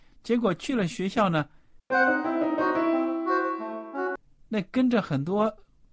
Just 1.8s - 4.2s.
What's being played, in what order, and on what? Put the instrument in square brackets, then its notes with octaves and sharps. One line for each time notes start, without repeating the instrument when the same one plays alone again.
[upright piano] C4 [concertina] C5 F#5
[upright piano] D#4
[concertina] C4 [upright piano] E4
[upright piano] D#4
[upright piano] D#4 [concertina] F#4 C5
[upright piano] E4
[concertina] C4
F#4 C5
A3
C#4 F#4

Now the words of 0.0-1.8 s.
结果去了学校呢，